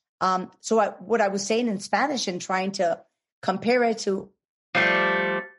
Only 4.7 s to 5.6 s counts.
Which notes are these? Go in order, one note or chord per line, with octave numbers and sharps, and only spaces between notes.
F3 G3 A3